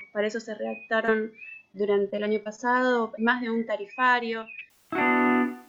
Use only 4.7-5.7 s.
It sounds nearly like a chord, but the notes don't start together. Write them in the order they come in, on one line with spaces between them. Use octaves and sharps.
E4 F#4 D4 B3